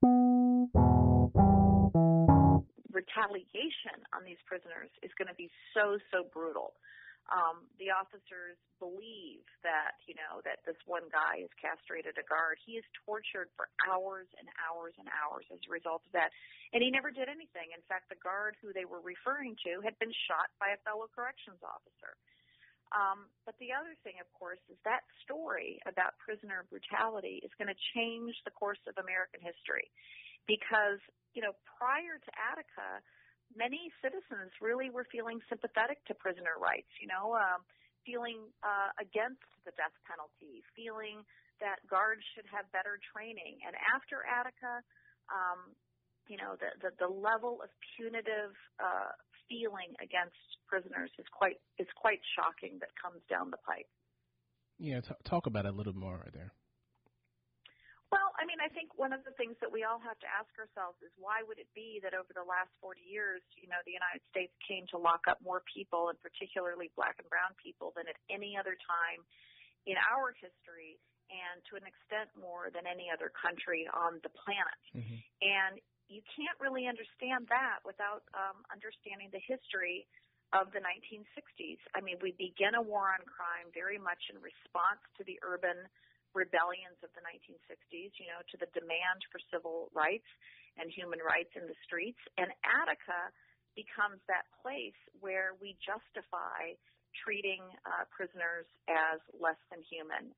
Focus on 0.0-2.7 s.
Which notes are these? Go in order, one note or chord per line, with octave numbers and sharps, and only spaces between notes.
B3
E2 G#2 B2
G#1 E2 G3
E3
E1 F#2 D#3 C#4